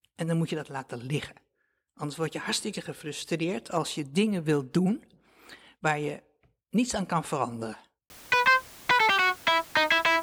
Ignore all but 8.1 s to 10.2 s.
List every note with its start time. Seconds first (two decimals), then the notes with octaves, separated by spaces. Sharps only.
8.33 B4
8.47 C5
8.91 B4
9.00 A4
9.10 G4
9.19 F#4
9.48 E4
9.77 D#4
9.92 E4
10.06 E4